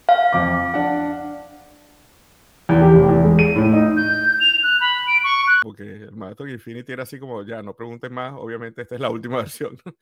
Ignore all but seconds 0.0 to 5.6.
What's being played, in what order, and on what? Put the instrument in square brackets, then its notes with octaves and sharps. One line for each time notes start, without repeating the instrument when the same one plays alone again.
[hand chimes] F5
[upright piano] F2 D6
D4 F#5
[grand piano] E2
G4
F1
E2
G#3
D#7
A2
D#4
[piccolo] G6
F7
F#6
B5
D7
C#6
F#6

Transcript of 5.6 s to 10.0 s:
porque el Marathon Infinity era así como, ya, no pregunten más, obviamente esta es la última versión,